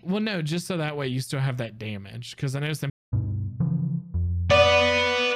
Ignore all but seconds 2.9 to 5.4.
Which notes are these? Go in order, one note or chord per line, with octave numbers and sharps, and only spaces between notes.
G2 B2
C#3 E3 F3
F2
B4 D5 F#5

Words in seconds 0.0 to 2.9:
well no just so that way you still have that damage because i know some